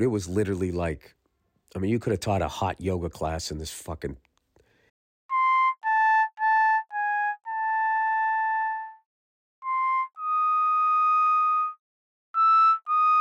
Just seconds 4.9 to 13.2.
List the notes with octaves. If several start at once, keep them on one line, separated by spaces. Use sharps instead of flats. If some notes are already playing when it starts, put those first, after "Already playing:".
C6
A5
A5
G#5
A5
C6
D#6
E6
D#6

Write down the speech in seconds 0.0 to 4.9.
It was literally like, I mean, you could have taught a hot yoga class in this fucking